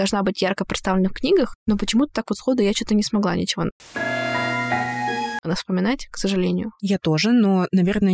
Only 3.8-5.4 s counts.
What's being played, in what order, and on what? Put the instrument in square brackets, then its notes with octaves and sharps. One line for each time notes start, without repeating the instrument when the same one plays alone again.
[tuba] B2 [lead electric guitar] C#4 E4 [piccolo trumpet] F5 [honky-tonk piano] G#6
[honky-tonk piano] B5 D#6 A#6
[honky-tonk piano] F#5 A#6 B6 [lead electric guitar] G#5
[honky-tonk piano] A#3 [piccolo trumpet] G#6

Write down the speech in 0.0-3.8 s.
должна быть ярко представлена в книгах, но почему-то так вот сходу я что-то не смогла ничего